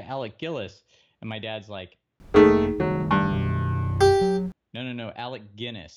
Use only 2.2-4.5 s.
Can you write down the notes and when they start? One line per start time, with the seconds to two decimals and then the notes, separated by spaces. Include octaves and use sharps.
2.34 F1 D#3 A3 A#3 D#4 G#4
2.80 D#3 F#3 G3 A3
3.11 G2
3.31 F#2 B2 D#3
4.01 G4
4.21 F#3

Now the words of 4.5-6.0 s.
no, no, no, Alec Guinness.